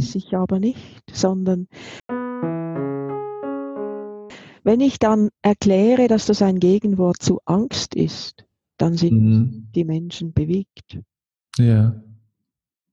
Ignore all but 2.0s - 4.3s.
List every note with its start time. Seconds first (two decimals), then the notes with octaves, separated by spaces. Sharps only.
2.09 B3
2.42 E3
2.75 C#3
3.09 G#4
3.43 C#4
3.76 G#3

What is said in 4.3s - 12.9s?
wenn ich dann erkläre, dass das ein Gegenwort zu Angst ist, dann sind mhm. die Menschen bewegt. Ja.